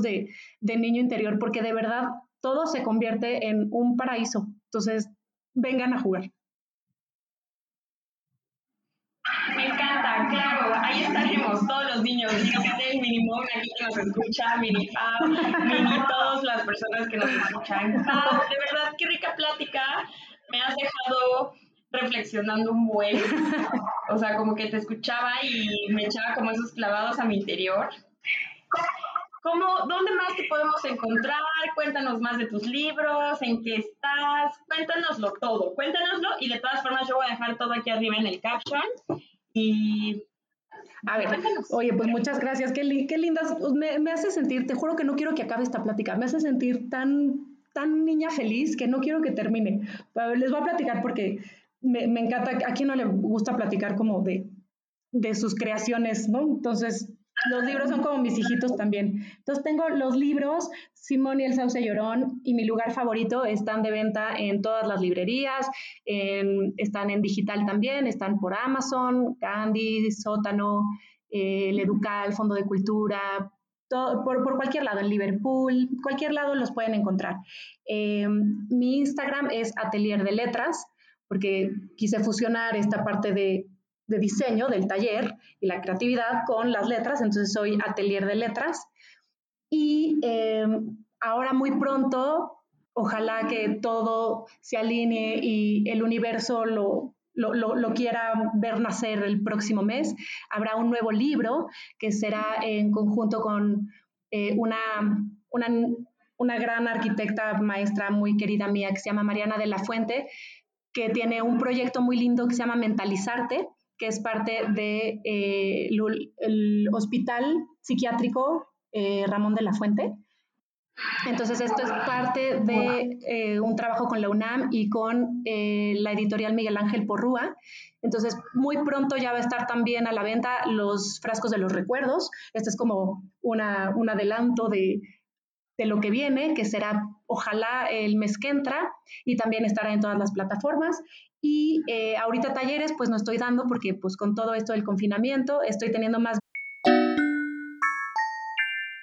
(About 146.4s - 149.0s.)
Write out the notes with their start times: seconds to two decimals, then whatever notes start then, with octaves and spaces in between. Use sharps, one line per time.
146.55 C#7
146.85 B3 D#4 F#4 D5 F5 F#5
147.17 D4 F#6
147.82 C#6 E6 G#6 A6 C#7
148.16 A5 A#6
148.57 G6 A6 C7 D7 F7